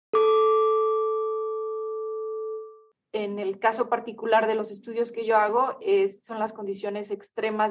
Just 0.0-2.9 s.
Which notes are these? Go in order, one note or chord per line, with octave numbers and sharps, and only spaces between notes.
A4 D6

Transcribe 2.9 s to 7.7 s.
en el caso particular de los estudios que yo hago, es, son las condiciones extremas